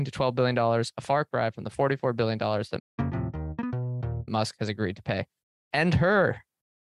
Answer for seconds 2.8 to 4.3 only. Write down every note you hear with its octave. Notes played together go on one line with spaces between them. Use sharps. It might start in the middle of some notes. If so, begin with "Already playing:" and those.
F#1 F2 C#3 A#3
D#2 A2 C3 F3
D#2 D#3
A#3 B3
B2
D#2 A#2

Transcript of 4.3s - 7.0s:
Musk has agreed to pay. And her.